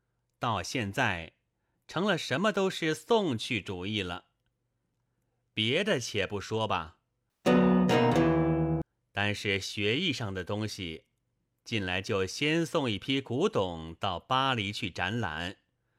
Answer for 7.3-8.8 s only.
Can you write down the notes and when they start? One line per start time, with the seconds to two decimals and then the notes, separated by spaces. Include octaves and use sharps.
7.46 D2 F#3 B3
7.89 B2 A#3 C4 D#4
8.11 D#2 E3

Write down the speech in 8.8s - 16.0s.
但是学艺上的东西，进来就先送一批古董到巴黎去展览。